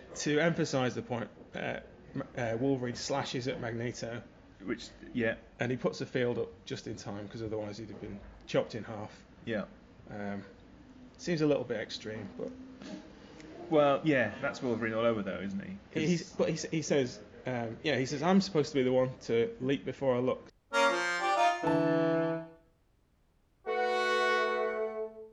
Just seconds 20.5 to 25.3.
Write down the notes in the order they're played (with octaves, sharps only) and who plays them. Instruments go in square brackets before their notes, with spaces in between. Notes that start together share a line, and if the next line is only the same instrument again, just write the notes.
[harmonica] A#3 C#4 A#4
F3
D4 G4
D#4 F4
[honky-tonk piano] D3 A5 [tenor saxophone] E3
[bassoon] A3 [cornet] F#4 [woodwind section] B4 F#5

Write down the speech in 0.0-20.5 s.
to emphasise the point, uh, uh, Wolverine slashes at Magneto, Which, yeah, and he puts the field up just in time because otherwise he'd have been chopped in half. yeah. Um, seems a little bit extreme, but Well, yeah, that's Wolverine all over though, isn't he? he's but he, he says, um, yeah, he says I'm supposed to be the one to leap before I look.